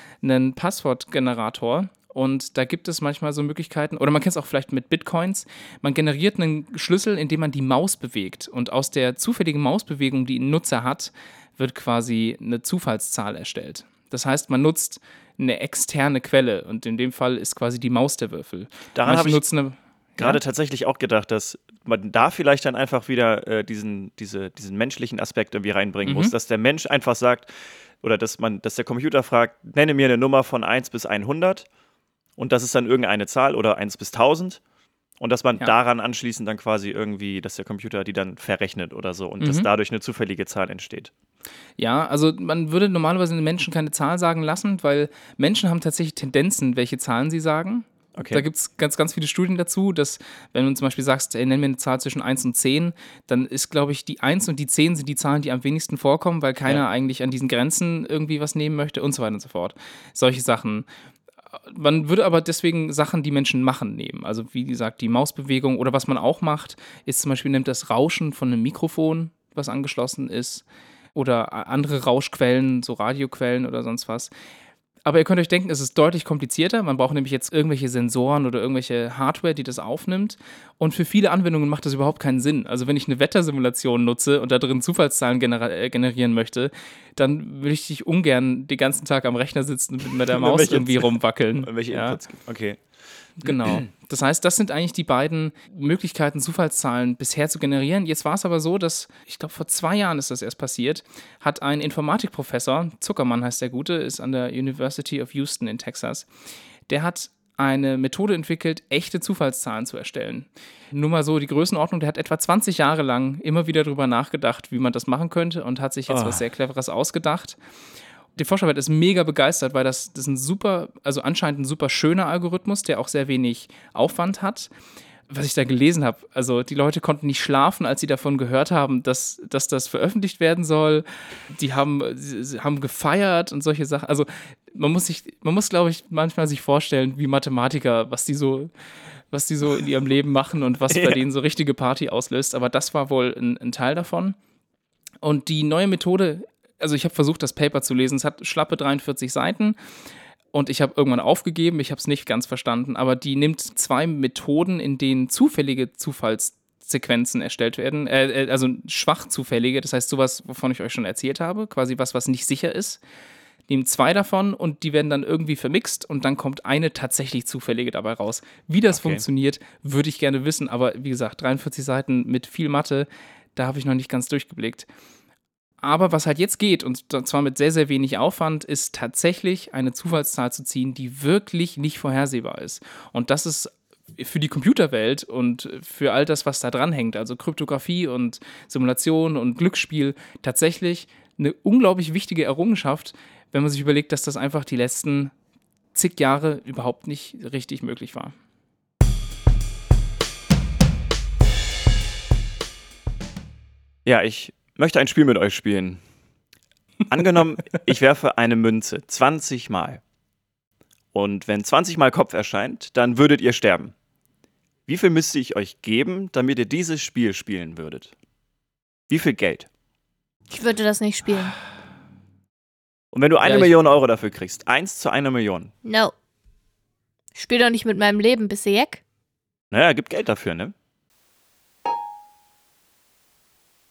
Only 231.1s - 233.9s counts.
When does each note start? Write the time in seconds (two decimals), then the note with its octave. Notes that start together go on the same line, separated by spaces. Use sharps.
231.85 G#5 A#5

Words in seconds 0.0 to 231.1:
einen Passwortgenerator und da gibt es manchmal so Möglichkeiten, oder man kennt es auch vielleicht mit Bitcoins. Man generiert einen Schlüssel, indem man die Maus bewegt. Und aus der zufälligen Mausbewegung, die ein Nutzer hat, wird quasi eine Zufallszahl erstellt. Das heißt, man nutzt eine externe Quelle und in dem Fall ist quasi die Maus der Würfel. Daran habe ich eine, gerade ja? tatsächlich auch gedacht, dass man da vielleicht dann einfach wieder äh, diesen, diese, diesen menschlichen Aspekt irgendwie reinbringen mhm. muss, dass der Mensch einfach sagt, oder dass man, dass der Computer fragt, nenne mir eine Nummer von 1 bis 100 und das ist dann irgendeine Zahl oder 1 bis 1000 und dass man ja. daran anschließend dann quasi irgendwie, dass der Computer die dann verrechnet oder so und mhm. dass dadurch eine zufällige Zahl entsteht. Ja, also man würde normalerweise den Menschen keine Zahl sagen lassen, weil Menschen haben tatsächlich Tendenzen, welche Zahlen sie sagen. Okay. Da gibt es ganz, ganz viele Studien dazu, dass, wenn du zum Beispiel sagst, ey, nenn mir eine Zahl zwischen 1 und 10, dann ist, glaube ich, die 1 und die 10 sind die Zahlen, die am wenigsten vorkommen, weil keiner ja. eigentlich an diesen Grenzen irgendwie was nehmen möchte und so weiter und so fort. Solche Sachen man würde aber deswegen Sachen, die Menschen machen, nehmen. Also wie gesagt, die Mausbewegung oder was man auch macht, ist zum Beispiel nimmt das Rauschen von einem Mikrofon, was angeschlossen ist, oder andere Rauschquellen, so Radioquellen oder sonst was. Aber ihr könnt euch denken, es ist deutlich komplizierter. Man braucht nämlich jetzt irgendwelche Sensoren oder irgendwelche Hardware, die das aufnimmt. Und für viele Anwendungen macht das überhaupt keinen Sinn. Also wenn ich eine Wettersimulation nutze und da drin Zufallszahlen gener äh, generieren möchte, dann will ich dich ungern den ganzen Tag am Rechner sitzen und mit der Maus irgendwie rumwackeln. Welche Inputs ja. Okay. Genau. Das heißt, das sind eigentlich die beiden Möglichkeiten, Zufallszahlen bisher zu generieren. Jetzt war es aber so, dass, ich glaube, vor zwei Jahren ist das erst passiert, hat ein Informatikprofessor, Zuckermann heißt der Gute, ist an der University of Houston in Texas, der hat eine Methode entwickelt, echte Zufallszahlen zu erstellen. Nur mal so die Größenordnung, der hat etwa 20 Jahre lang immer wieder darüber nachgedacht, wie man das machen könnte und hat sich jetzt oh. was sehr Cleveres ausgedacht die Forscherwelt ist mega begeistert, weil das, das ist ein super, also anscheinend ein super schöner Algorithmus, der auch sehr wenig Aufwand hat. Was ich da gelesen habe, also die Leute konnten nicht schlafen, als sie davon gehört haben, dass, dass das veröffentlicht werden soll. Die haben, sie haben gefeiert und solche Sachen. Also man muss sich, man muss, glaube ich, manchmal sich vorstellen, wie Mathematiker, was die so, was die so in ihrem Leben machen und was ja. bei denen so richtige Party auslöst. Aber das war wohl ein, ein Teil davon. Und die neue Methode also ich habe versucht, das Paper zu lesen. Es hat schlappe 43 Seiten und ich habe irgendwann aufgegeben. Ich habe es nicht ganz verstanden, aber die nimmt zwei Methoden, in denen zufällige Zufallssequenzen erstellt werden, äh, äh, also schwach zufällige, das heißt sowas, wovon ich euch schon erzählt habe, quasi was, was nicht sicher ist. Nehmen zwei davon und die werden dann irgendwie vermixt und dann kommt eine tatsächlich zufällige dabei raus. Wie das okay. funktioniert, würde ich gerne wissen, aber wie gesagt, 43 Seiten mit viel Mathe, da habe ich noch nicht ganz durchgeblickt. Aber was halt jetzt geht, und zwar mit sehr, sehr wenig Aufwand, ist tatsächlich eine Zufallszahl zu ziehen, die wirklich nicht vorhersehbar ist. Und das ist für die Computerwelt und für all das, was da dran hängt, also Kryptographie und Simulation und Glücksspiel, tatsächlich eine unglaublich wichtige Errungenschaft, wenn man sich überlegt, dass das einfach die letzten zig Jahre überhaupt nicht richtig möglich war. Ja, ich möchte ein Spiel mit euch spielen. Angenommen, ich werfe eine Münze 20 Mal. Und wenn 20 Mal Kopf erscheint, dann würdet ihr sterben. Wie viel müsste ich euch geben, damit ihr dieses Spiel spielen würdet? Wie viel Geld? Ich würde das nicht spielen. Und wenn du eine ja, Million Euro dafür kriegst, eins zu einer Million. No. Ich spiele doch nicht mit meinem Leben, bist du jeck? Naja, gibt Geld dafür, ne?